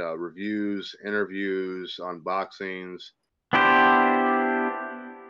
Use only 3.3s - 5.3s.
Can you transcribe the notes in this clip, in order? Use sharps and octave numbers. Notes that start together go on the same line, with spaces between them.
B3 D4 E4 G4 C5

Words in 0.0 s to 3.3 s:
uh, reviews, interviews, unboxings,